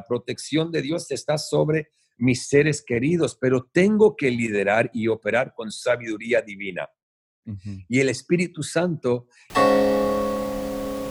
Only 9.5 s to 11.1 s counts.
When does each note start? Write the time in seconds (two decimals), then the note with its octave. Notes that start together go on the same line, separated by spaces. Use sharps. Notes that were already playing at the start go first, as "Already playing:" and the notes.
9.55 G#2 C#3 F#4 A5